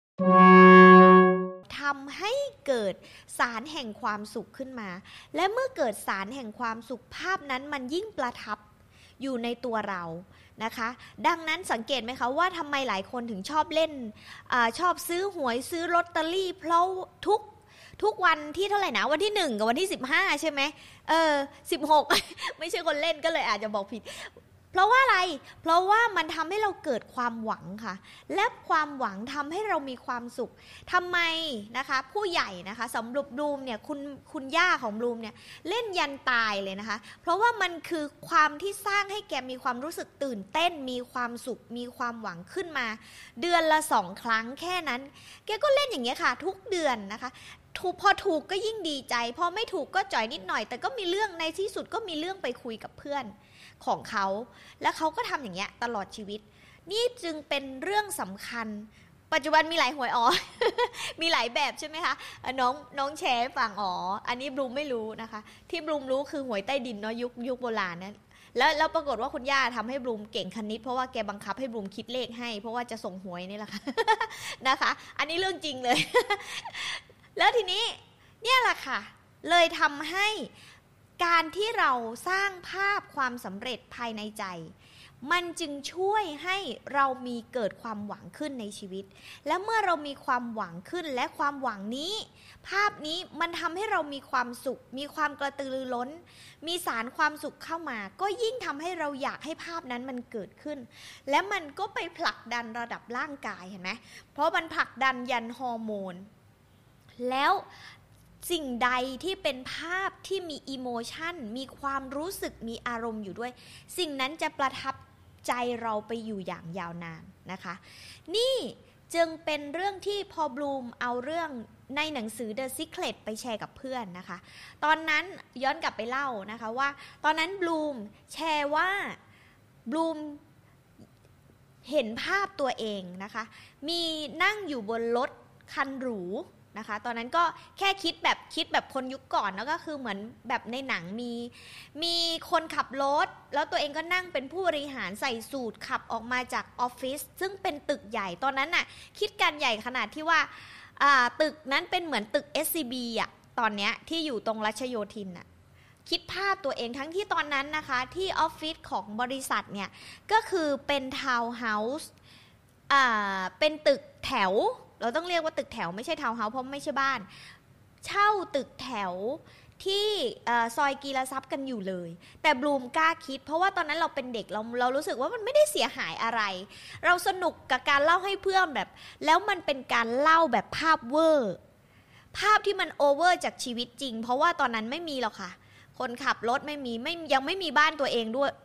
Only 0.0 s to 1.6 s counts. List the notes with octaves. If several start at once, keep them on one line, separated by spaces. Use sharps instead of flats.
F#3 C#5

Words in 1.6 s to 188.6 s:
ทำให้เกิดสารแห่งความสุขขึ้นมาและเมื่อเกิดสารแห่งความสุขภาพนั้นมันยิ่งประทับอยู่ในตัวเรานะคะดังนั้นสังเกตไหมคะว่าทำไมหลายคนถึงชอบเล่นอชอบซื้อหวยซื้อลอตเตอรี่ เพราะทุกทุกวันที่เท่าไหร่นะวันที่หนึ่งกับวันที่สิบห้าใช่ไหมเออสิบหกไม่ใช่คนเล่นก็เลยอาจจะบอกผิดเพราะว่าอะไรเพราะว่ามันทำให้เราเกิดความหวังค่ะและความหวังทำให้เรามีความสุขทำไมนะคะ ผู้ใหญ่นะคะสำหรับบลูมเนี่ยคุณคุณย่าของบลูมเนี่ยเล่นยันตายเลยนะคะ เพราะว่ามันคือความที่สร้างให้แกมีความรู้สึกตื่นเต้น มีความสุข มีความหวังขึ้นมาเดือนละสองครั้งแค่นั้นแกก็เล่นอย่างเงี้ยค่ะ ทุกเดือนนะคะถูกพอถูกก็ยิ่งดีใจ พอไม่ถูกก็จ่อยนิดหน่อย แต่ก็มีเรื่องในที่สุดก็มีเรื่องไปคุยกับเพื่อนของเขาและเขาก็ทำอย่างเงี้ยตลอดชีวิตนี่จึงเป็นเรื่องสำคัญปัจจุบันมีหลายหวยอ๋อมีหลายแบบใช่ไหมคะน้องน้องแชร์ฝั่งอ๋ออันนี้บลูมไม่รู้นะคะที่บลูมรู้คือหวยใต้ดินเนาะยุคยุคโบราณนะแล้วแล้วปรากฏว่าคุณย่าทำให้บลูมเก่งคณิต เพราะว่าแกบังคับให้บลูมคิดเลขให้ เพราะว่าจะส่งหวยนี่แหละค่ะนะคะ อันนี้เรื่องจริงเลยแล้วทีนี้เนี่ยแหละค่ะเลยทำให้การที่เราสร้างภาพความสำเร็จภายในใจมันจึงช่วยให้เรามีเกิดความหวังขึ้นในชีวิตและเมื่อเรามีความหวังขึ้นและความหวังนี้ภาพนี้มันทำให้เรามีความสุข มีความกระตือรือร้นมีสารความสุขเข้ามา ก็ยิ่งทำให้เราอยากให้ภาพนั้นมันเกิดขึ้นและมันก็ไปผลักดันระดับร่างกายเห็นไหมเพราะมันผลักดันยันฮอร์โมนแล้วสิ่งใดที่เป็นภาพที่มีอิโมชันมีความรู้สึกมีอารมณ์อยู่ด้วยสิ่งนั้นจะประทับใจเราไปอยู่อย่างยาวนานนะคะนี่จึงเป็นเรื่องที่พอบลูมเอาเรื่อง ในหนังสือ The Secret ไปแชร์กับเพื่อนนะคะ ตอนนั้นย้อนกลับไปเล่านะคะว่าตอนนั้นบลูมแชร์ว่าบลูมเห็นภาพตัวเองนะคะมีนั่งอยู่บนรถคันหรูนะคะ ตอนนั้นก็แค่คิดแบบคิดแบบคนยุคก่อนแล้วก็คือเหมือนแบบในหนังมีมีคนขับรถ แล้วตัวเองก็นั่งเป็นผู้บริหารใส่สูตรขับออกมาจากออฟฟิศซึ่งเป็นตึกใหญ่ตอนนั้นน่ะคิดการใหญ่ขนาดที่ว่า ตึกนั้นเป็นเหมือนตึก SCB อะ ตอนเนี้ยที่อยู่ตรงรัชโยธินอะคิดภาพตัวเองทั้งที่ตอนนั้นนะคะ ที่ออฟฟิศของบริษัทเนี่ยก็คือเป็นทาวน์เฮาส์เป็นตึกแถวเราต้องเรียกว่าตึกแถวไม่ใช่ทาวน์เฮาส์เพราะไม่ใช่บ้านเช่าตึกแถวที่ซอยกีรทรัพย์กันอยู่เลยแต่บลูมกล้าคิด เพราะว่าตอนนั้นเราเป็นเด็กเราเรารู้สึกว่ามันไม่ได้เสียหายอะไรเราสนุกกับการเล่าให้เพื่อนแบบแล้วมันเป็นการเล่าแบบภาพเวอร์ภาพที่มันโอเวอร์จากชีวิตจริง เพราะว่าตอนนั้นไม่มีหรอกค่ะคนขับรถไม่มีไม่ยังไม่มีบ้านตัวเองด้วย